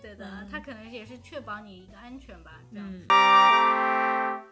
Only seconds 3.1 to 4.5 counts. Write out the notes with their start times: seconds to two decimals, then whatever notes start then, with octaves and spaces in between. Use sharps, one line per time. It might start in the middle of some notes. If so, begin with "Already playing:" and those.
Already playing: G3 C4 G4 A#5 D6
3.50 A3 C4 G4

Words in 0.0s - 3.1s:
对的，他可能也是确保你一个安全吧，这样子。